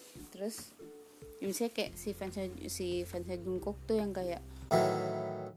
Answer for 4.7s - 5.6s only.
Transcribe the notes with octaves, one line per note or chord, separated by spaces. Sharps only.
A2 D#3 E3 F#3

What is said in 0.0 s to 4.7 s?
Terus ya misalnya kayak si fansnya si fansnya Jungkook tuh yang kayak